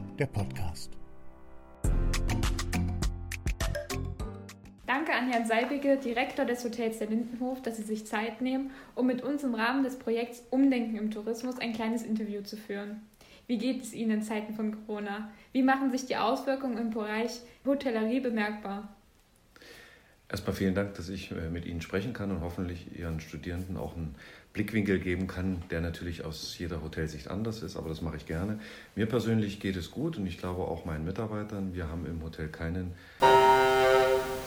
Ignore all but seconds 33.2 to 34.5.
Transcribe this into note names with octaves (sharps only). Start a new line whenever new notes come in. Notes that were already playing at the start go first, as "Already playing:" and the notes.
C3 A#5